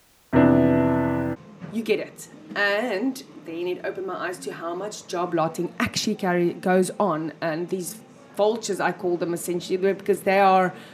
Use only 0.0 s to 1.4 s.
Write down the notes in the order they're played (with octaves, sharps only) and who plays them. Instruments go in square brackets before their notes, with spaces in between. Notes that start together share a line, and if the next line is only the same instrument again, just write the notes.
[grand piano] F2 C3 E3 B3 D4